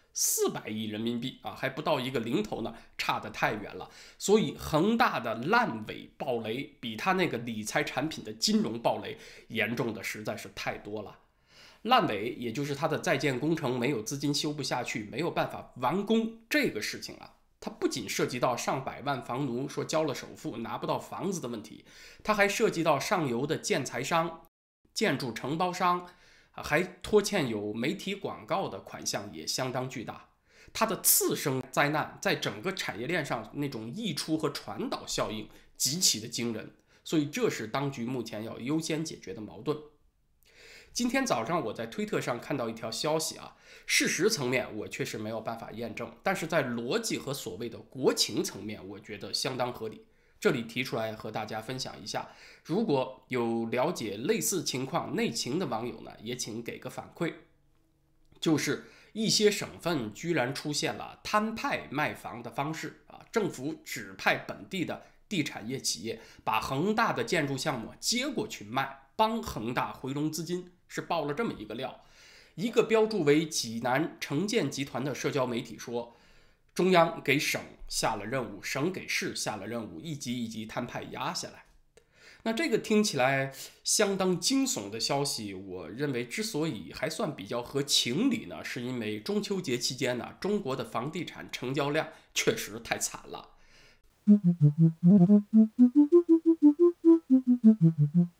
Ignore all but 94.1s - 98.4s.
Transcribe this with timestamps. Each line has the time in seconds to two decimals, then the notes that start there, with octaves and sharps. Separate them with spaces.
94.27 G#3
94.44 F3
94.60 D3
94.78 E3
95.03 F3
95.11 G#3
95.19 F3
95.28 G#3
95.53 A3
95.79 B3
95.95 D4
96.12 F4
96.29 E4
96.46 E4
96.62 D4
96.79 F4
97.05 E4
97.30 C4
97.47 B3
97.64 A3
97.81 E3
97.98 D3
98.14 F3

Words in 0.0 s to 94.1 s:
四百亿人民币啊，还不到一个零头呢，差得太远了。所以恒大的烂尾暴雷，比它那个理财产品的金融暴雷严重的实在是太多了。烂尾，也就是它的在建工程没有资金修不下去，没有办法完工这个事情啊，它不仅涉及到上百万房奴说交了首付拿不到房子的问题，它还涉及到上游的建材商、建筑承包商，还拖欠有媒体广告的款项也相当巨大。它的次生灾难在整个产业链上那种溢出和传导效应极其的惊人，所以这是当局目前要优先解决的矛盾。今天早上我在推特上看到一条消息啊，事实层面我确实没有办法验证，但是在逻辑和所谓的国情层面，我觉得相当合理。这里提出来和大家分享一下，如果有了解类似情况内情的网友呢，也请给个反馈。就是一些省份居然出现了摊派卖房的方式啊，政府指派本地的地产业企业把恒大的建筑项目接过去卖，帮恒大回笼资金。是爆了这么一个料，一个标注为济南城建集团的社交媒体说，中央给省下了任务，省给市下了任务，一级一级摊派压下来。那这个听起来相当惊悚的消息，我认为之所以还算比较合情理呢，是因为中秋节期间呢，中国的房地产成交量确实太惨了。